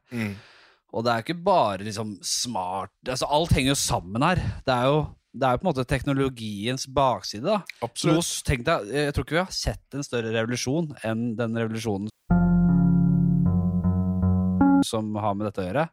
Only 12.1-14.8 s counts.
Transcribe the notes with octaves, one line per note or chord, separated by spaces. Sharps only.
F#1 F3
C#3
F#1
F#2
F#2
F#2
C#4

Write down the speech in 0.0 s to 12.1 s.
Mm. Og det er ikke bare liksom smart altså Alt henger jo sammen her. Det er jo, det er jo på en måte teknologiens bakside. da Absolutt. s- tenk deg, Jeg tror ikke vi har sett en større revolusjon enn den revolusjonen